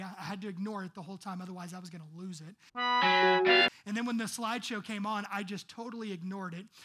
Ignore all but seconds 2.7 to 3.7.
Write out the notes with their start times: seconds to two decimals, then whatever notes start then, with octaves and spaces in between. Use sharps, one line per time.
2.76 B3 B5
3.03 F#3 G#5
3.23 F#4
3.47 G3 B3 F5